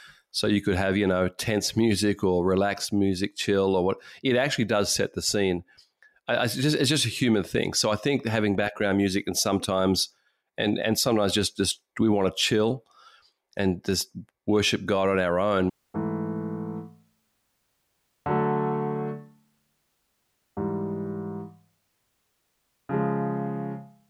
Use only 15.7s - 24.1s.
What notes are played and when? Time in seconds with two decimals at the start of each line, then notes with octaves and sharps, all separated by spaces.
15.94 G#2 E3 A3
18.26 D3 F#3 A3
20.57 G#2 E3 G3
22.89 C#3 F3 G#3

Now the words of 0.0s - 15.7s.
So you could have, you know, tense music or relaxed music, chill or what. It actually does set the scene. It's just, it's just a human thing. So I think having background music and sometimes, and, and sometimes just, just we want to chill and just worship God on our own.